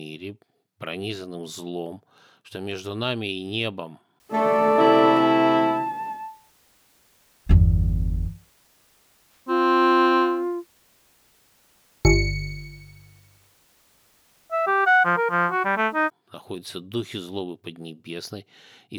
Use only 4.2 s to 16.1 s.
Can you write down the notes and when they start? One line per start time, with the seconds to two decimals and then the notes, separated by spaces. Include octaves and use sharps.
4.34 A3 A4 D5
4.77 C3 A3 E4
5.21 A5
7.49 G1 E2
9.48 C4 F4
12.05 G1 C#7
14.52 E5
14.67 G4
14.86 F#5
15.05 F3
15.17 A#4
15.30 F3
15.51 F#4
15.65 G3
15.77 A3
15.94 D#4